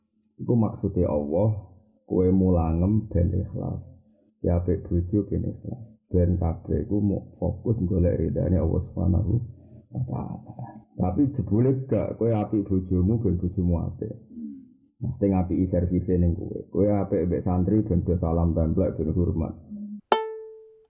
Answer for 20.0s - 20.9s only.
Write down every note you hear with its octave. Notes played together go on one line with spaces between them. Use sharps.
A4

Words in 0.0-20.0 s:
Iku maksudnya Allah, kue mulangem ben ikhlas. Ya apik bojo ben ikhlas. Ben kabeh mau fokus golek ridane Allah Subhanahu. Tapi jebule gak kowe apik bojomu ben bojomu apik. Mesti ngapi servise ning kowe. Kowe apik mbek santri ben do salam templek ben hormat.